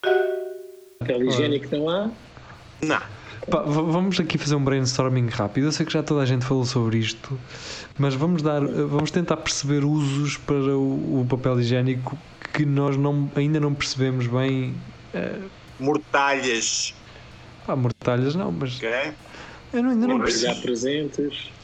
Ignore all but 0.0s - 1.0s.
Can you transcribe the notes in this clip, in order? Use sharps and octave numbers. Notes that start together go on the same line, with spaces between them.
F#4 G4 D#5 E5 F#5 F#6